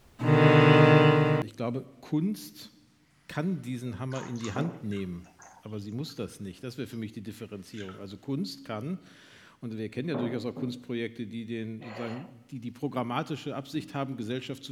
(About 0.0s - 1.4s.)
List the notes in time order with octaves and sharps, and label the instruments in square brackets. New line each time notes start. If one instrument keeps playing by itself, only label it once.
[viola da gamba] B2 D3 D#3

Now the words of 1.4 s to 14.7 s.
ich glaube, Kunst kann diesen Hammer in die Hand nehmen, aber sie muss das nicht. Das wäre für mich die Differenzierung. Also Kunst kann, und wir kennen ja durchaus auch Kunstprojekte, die, den, die die programmatische Absicht haben, Gesellschaft zu